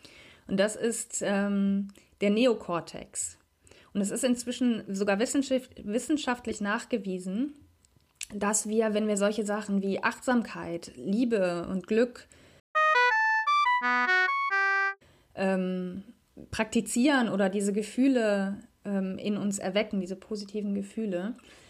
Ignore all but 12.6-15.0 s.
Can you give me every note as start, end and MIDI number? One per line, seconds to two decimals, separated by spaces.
12.76 12.92 75
12.95 13.09 71
13.11 13.41 81
13.47 13.65 86
13.66 13.77 83
13.83 14.05 59
14.07 14.27 66
14.28 14.51 85
14.51 14.89 67